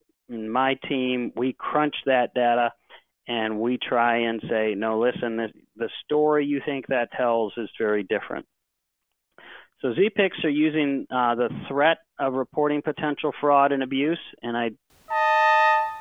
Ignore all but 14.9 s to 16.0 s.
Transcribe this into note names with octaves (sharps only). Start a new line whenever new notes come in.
D#5 A5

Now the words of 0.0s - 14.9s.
and my team we crunch that data and we try and say, no, listen, the, the story you think that tells is very different. So ZPICs are using uh, the threat of reporting potential fraud and abuse, and I